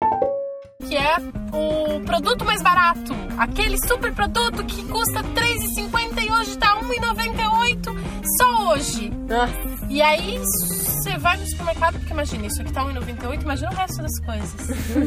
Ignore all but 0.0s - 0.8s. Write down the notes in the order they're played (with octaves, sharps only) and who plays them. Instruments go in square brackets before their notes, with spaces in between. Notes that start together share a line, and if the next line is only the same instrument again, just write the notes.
[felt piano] A5
G5
C#5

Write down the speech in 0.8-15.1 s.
que é o produto mais barato. Aquele super produto que custa R$3,50 e hoje tá R$1,98 só hoje. Nossa, E aí você vai no supermercado, porque imagina, isso aqui tá R$1,98, imagina o resto das coisas.